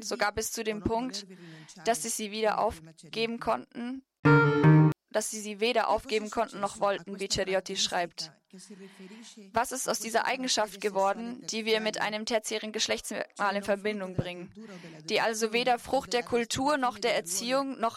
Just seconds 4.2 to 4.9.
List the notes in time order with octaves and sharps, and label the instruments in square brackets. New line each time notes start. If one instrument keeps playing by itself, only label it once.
[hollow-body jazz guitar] D3 [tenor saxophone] A#4
[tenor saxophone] A4
[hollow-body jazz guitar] D#3 [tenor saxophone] G4